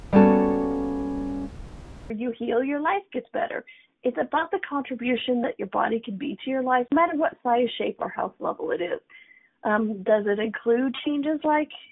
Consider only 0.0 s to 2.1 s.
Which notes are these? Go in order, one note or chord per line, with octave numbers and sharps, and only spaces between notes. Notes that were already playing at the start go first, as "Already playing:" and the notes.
G3 A#3 B3 C#4 F#4 A4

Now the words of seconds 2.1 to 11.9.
You heal, your life gets better. It's about the contribution that your body can be to your life, no matter what size, shape, or health level it is. Um, does it include changes like